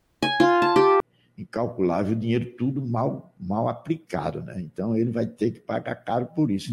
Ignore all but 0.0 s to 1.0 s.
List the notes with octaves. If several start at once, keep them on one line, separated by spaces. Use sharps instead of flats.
G#5
F4
A5
G4